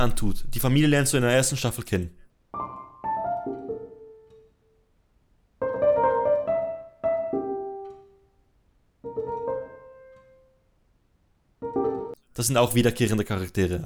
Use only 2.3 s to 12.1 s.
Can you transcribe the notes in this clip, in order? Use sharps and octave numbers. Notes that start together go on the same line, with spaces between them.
D6
C6
A5
E5
F5
G4
A4
C5
C5
D5
A#4
C5
D5
E5
E5
G4
A#4
A4
A#4
C5
A#4
G4
A4
A#4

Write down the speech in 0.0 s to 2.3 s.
antut. Die Familie lernst du in der ersten Staffel kennen.